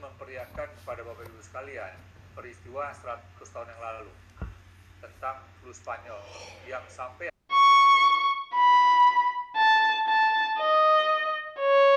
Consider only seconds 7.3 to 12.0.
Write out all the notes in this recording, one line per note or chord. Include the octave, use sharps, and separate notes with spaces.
C#6
B5
A5
A5
D#5
C#5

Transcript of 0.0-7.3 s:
memperlihatkan kepada Bapak Ibu sekalian peristiwa 100 tahun yang lalu tentang flu Spanyol yang sampai